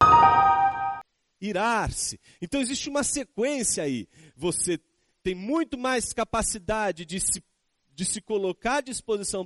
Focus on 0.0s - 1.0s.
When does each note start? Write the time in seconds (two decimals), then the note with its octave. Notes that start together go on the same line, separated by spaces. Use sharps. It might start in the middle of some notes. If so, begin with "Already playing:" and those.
0.01 D#6
0.12 A#5
0.23 G5